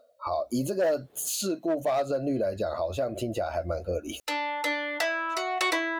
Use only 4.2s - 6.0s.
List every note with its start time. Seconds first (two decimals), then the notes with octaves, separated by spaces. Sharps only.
4.28 D4
4.64 D4
5.00 E4
5.37 F#4
5.61 F#4
5.72 E4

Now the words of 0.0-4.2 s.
好。以这个事故发生率来讲，好像听起来还蛮合理。